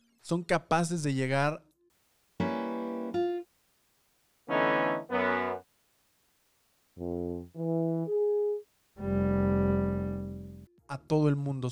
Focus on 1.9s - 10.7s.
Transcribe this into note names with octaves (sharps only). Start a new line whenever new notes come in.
G3 A#3 C#4 E4 B4
F4
D3 E3 A3 B3 C#4 D#4
F#2 B3
F2
E3
G#4
F1 G3